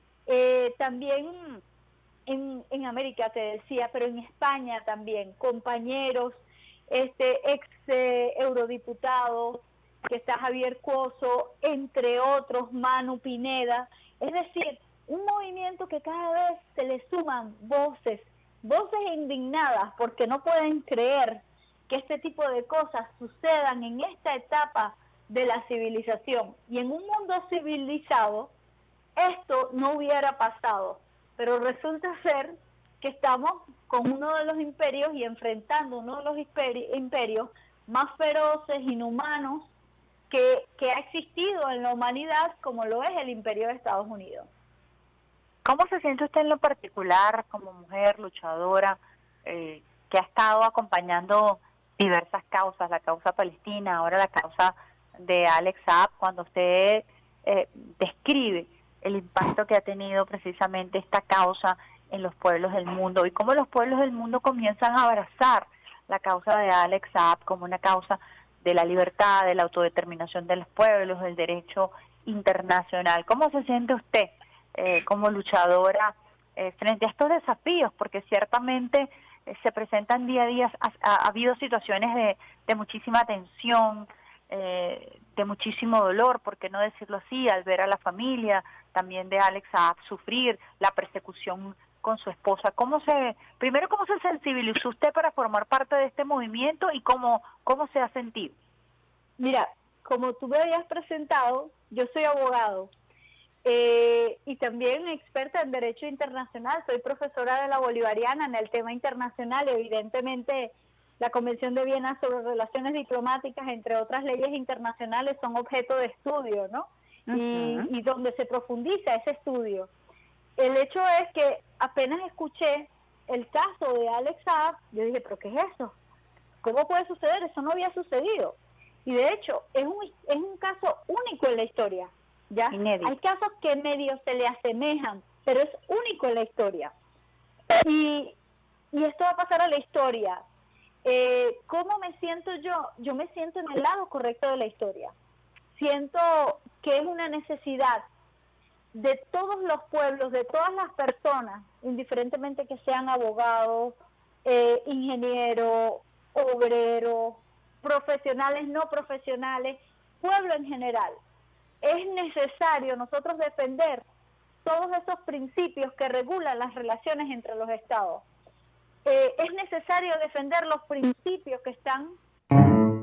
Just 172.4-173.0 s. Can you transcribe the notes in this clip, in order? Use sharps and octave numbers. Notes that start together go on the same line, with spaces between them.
C#3
G2
A2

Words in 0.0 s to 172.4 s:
Eh, también en, en América, te decía, pero en España también, compañeros este ex eh, eurodiputado, que está Javier Cuoso, entre otros, Manu Pineda, es decir, un movimiento que cada vez se le suman voces, voces indignadas porque no pueden creer que este tipo de cosas sucedan en esta etapa de la civilización. Y en un mundo civilizado, esto no hubiera pasado. Pero resulta ser que estamos con uno de los imperios y enfrentando uno de los imperios más feroces, inhumanos, que, ha existido en la humanidad, como lo es el imperio de Estados Unidos. ¿Cómo se siente usted en lo particular como mujer luchadora eh, que ha estado acompañando diversas causas, la causa palestina, ahora la causa de Alex Saab, cuando usted eh, describe el impacto que ha tenido precisamente esta causa en los pueblos del mundo y cómo los pueblos del mundo comienzan a abrazar la causa de Alex Saab como una causa de la libertad, de la autodeterminación de los pueblos, del derecho internacional. ¿Cómo se siente usted eh, como luchadora eh, frente a estos desafíos? Porque ciertamente eh, se presentan día a día, ha, habido situaciones de, de muchísima tensión, de muchísimo dolor, por qué no decirlo así, al ver a la familia también de Alex Saab sufrir la persecución con su esposa. ¿Cómo se, primero, cómo se sensibilizó usted para formar parte de este movimiento y cómo, cómo se ha sentido? Mira, como tú me habías presentado, yo soy abogado eh, y también experta en Derecho Internacional. Soy profesora de la Bolivariana en el tema internacional. Evidentemente, la Convención de Viena sobre Relaciones Diplomáticas, entre otras leyes internacionales, son objeto de estudio, ¿no? y, y donde se profundiza ese estudio el hecho es que apenas escuché el caso de Alex Saab, yo dije, pero ¿qué es eso? ¿Cómo puede suceder? Eso no había sucedido. Y de hecho, es un, es un caso único en la historia. ¿ya? Hay casos que medio se le asemejan, pero es único en la historia. Y, y esto va a pasar a la historia. Eh, ¿Cómo me siento yo? Yo me siento en el lado correcto de la historia. Siento que es una necesidad de todos los pueblos, de todas las personas, indiferentemente que sean abogados, eh, ingenieros, obreros, profesionales, no profesionales, pueblo en general. Es necesario nosotros defender todos esos principios que regulan las relaciones entre los estados. Eh, es necesario defender los principios que están